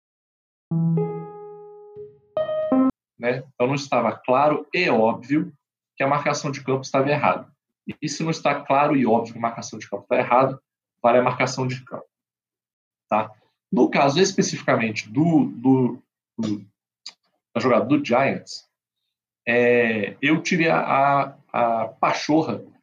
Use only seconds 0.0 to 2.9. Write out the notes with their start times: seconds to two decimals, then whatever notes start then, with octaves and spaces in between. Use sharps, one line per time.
0.71 E3
0.97 G#4
2.37 D#5
2.72 C4